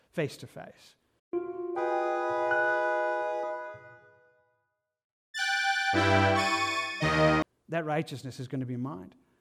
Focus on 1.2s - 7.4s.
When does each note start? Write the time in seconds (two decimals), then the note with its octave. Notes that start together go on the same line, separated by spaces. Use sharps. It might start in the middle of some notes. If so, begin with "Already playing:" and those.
1.33 F4 F#4
1.76 G#4 B4 D#5 G5
2.51 F#6
5.34 G5 F#6 A6
5.93 G2 E4 G5
6.35 C#6 A6 D#7
7.00 D#2 D#3 D#5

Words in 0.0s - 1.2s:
face to face,